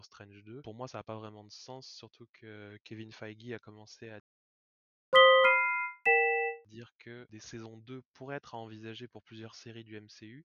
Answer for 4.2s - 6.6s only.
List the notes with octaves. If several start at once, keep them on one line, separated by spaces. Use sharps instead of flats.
C5 C6 D#6 B6 G7
B5 F6 C7 D#7
A#4 G5 B6 E7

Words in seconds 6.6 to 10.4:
dire que des saisons 2 pourraient être à envisager pour plusieurs séries du MCU.